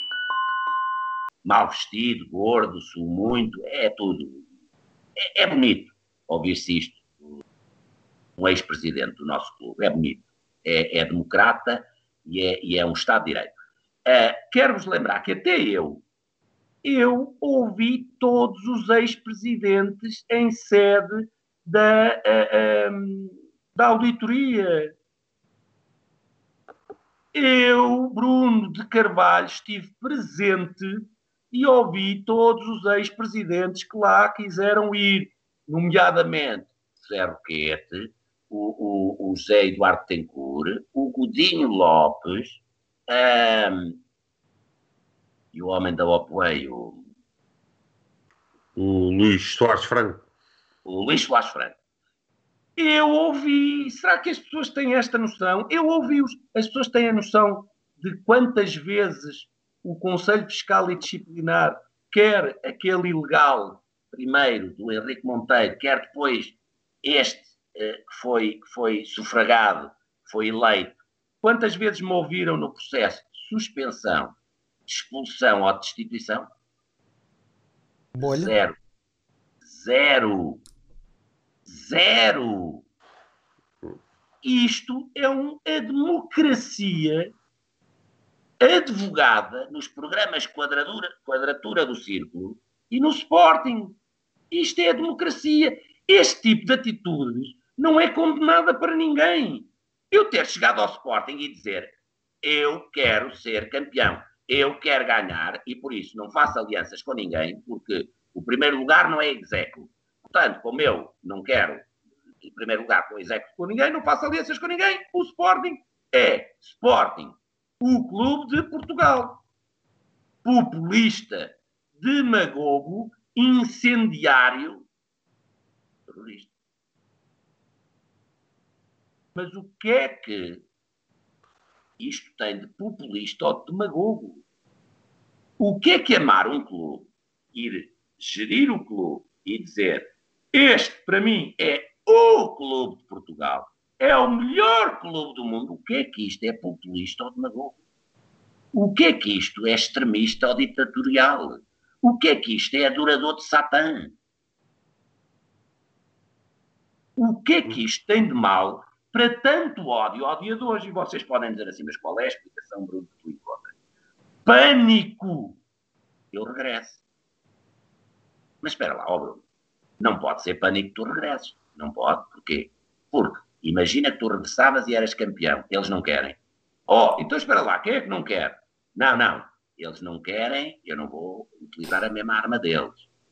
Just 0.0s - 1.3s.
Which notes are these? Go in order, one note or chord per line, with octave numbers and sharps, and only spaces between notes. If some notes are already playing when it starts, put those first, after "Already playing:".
Already playing: F#7
F#6
C6
F#6
C6